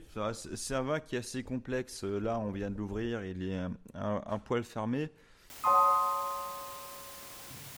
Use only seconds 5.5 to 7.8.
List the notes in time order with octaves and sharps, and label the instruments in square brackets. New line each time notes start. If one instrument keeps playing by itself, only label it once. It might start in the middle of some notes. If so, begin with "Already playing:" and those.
[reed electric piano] C#5 F#5 A5 C6 D#6